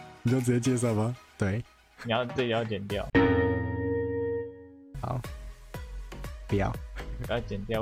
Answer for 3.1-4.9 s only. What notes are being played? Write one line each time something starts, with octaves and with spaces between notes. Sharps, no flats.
F2 A2 C#4 A#4